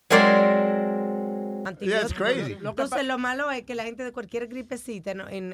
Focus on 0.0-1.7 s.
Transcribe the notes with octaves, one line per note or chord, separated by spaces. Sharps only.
F#3 G#3 C4 A#4 C5 D5